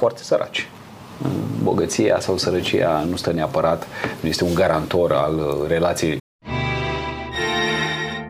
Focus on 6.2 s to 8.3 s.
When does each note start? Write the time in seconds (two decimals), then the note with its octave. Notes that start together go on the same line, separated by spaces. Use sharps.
6.44 D2 B2 E4 G4
7.35 D#2 A3 F4 A4 G5 A#6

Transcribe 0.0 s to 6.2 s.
foarte săraci. Bogăția sau sărăcia nu stă neapărat, nu este un garantor al relației,